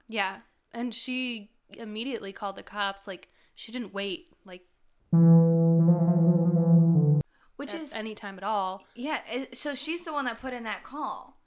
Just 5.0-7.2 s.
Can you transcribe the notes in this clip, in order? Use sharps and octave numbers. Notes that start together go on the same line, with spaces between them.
E3
E3
F3
E3
F3
E3
F3
E3
F3
E3
E3
D3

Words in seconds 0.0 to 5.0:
Yeah. And she immediately called the cops. Like, she didn't wait, like,